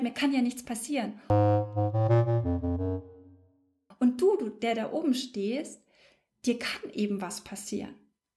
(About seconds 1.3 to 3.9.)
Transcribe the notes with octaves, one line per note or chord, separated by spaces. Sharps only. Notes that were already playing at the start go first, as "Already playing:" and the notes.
Already playing: G#2
G#2
A2
A#2
A#2
F2
F2
F#2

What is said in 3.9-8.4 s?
Und du, du, der da oben stehst, dir kann eben was passieren.